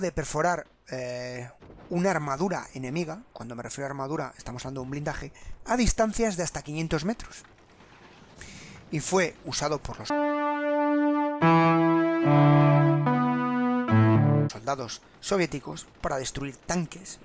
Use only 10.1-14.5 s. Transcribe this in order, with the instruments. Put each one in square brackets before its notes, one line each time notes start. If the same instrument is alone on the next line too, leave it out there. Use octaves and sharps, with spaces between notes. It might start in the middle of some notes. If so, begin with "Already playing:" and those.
Already playing: [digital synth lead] D4
[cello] E3 [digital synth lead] E4
[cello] D3
[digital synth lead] B3
[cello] A2 [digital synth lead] E4
[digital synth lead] D3